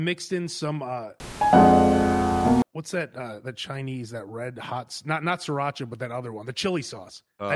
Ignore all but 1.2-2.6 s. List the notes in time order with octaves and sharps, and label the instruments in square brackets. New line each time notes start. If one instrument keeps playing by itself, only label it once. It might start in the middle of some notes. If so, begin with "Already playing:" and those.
[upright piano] G#5
F2 F3 G#3 D4 F#5
B2 A#3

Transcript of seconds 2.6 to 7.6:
what's that? Uh, that Chinese, that red hot, not not sriracha, but that other one, the chili sauce. I